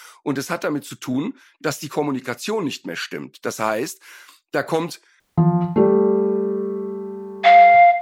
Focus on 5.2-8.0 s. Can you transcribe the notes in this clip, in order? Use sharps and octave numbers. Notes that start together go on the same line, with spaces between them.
F3
G3 A3
F5